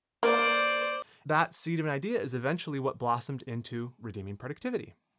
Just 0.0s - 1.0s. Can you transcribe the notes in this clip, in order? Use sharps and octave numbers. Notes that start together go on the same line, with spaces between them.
A#3 C5 D5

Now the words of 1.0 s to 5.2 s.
That seed of an idea is eventually what blossomed into redeeming productivity.